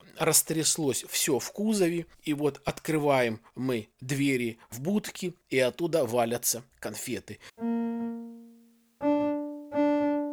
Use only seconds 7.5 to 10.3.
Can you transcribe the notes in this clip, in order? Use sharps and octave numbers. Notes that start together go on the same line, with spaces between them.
A#3
D4
D4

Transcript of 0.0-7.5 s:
растряслось все в кузове, и вот открываем мы двери в будке, и оттуда валятся конфеты.